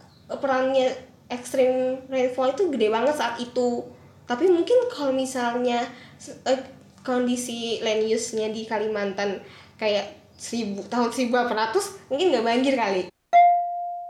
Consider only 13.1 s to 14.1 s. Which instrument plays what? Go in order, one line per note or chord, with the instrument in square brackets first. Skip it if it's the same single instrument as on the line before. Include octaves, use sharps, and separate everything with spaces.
[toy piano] F5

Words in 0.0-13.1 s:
perannya extreme rainfall itu gede banget saat itu. Tapi mungkin kalau misalnya eh, kondisi land use-nya di Kalimantan kayak seribu tahun 1800 mungkin nggak banjir kali.